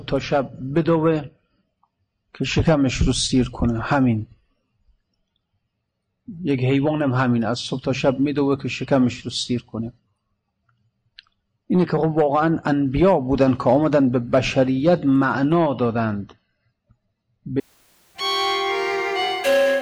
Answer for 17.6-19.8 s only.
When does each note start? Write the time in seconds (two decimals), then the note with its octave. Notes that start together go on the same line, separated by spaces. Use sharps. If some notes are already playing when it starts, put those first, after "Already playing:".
18.19 F4 G4 G5 C#6
18.70 A#4
19.15 F#5
19.45 C4 C#5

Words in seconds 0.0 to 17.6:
تا شب بدوه که شکمش رو سیر کنه. همین. یک حیوان هم همین. از صبح تا شب میدوه که شکمش رو سیر کنه. اینه که خب واقعا انبیا بودن که آمدن به بشریت معنا دادند. به